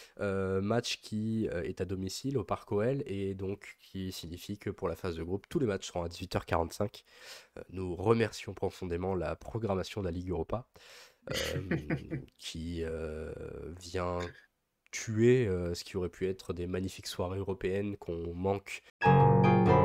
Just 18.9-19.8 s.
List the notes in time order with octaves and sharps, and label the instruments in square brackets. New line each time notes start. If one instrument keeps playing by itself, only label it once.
[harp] F#1 B4 G#5 A#5 G#6 E7
A#2
C#4 F4 G#4 G5
G1 F#2 A4 C5 B5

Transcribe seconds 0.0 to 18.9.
match qui est à domicile au Parc OL et donc qui signifie que pour la phase de groupe, tous les matchs seront à 18h45. nous remercions profondément la programmation de la Ligue Europa qui vient tuer ce qui aurait pu être des magnifiques soirées européennes qu'on manque